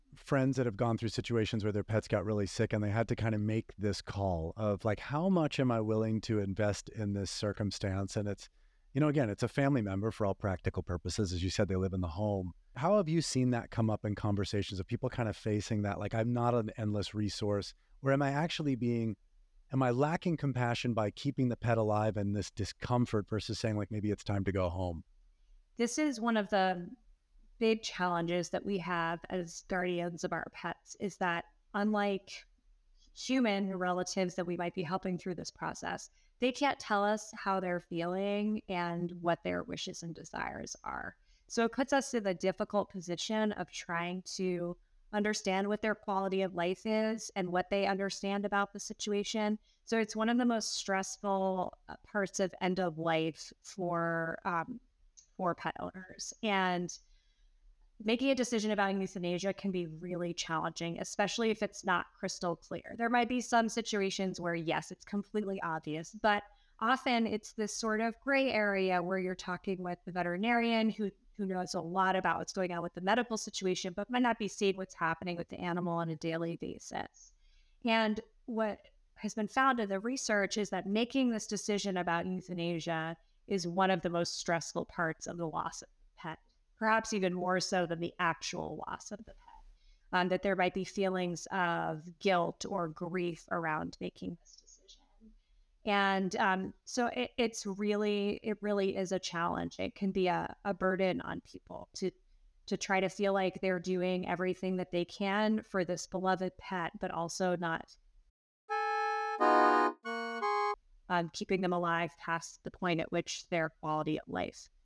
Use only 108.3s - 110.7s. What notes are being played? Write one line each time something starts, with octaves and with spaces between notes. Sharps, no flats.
A4 G#5
B3 D#4 F4 F#4 G#4 D#5
A#3 C#6 F#6
G#4 C6 C#6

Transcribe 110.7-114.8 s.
um, keeping them alive past the point at which their quality of life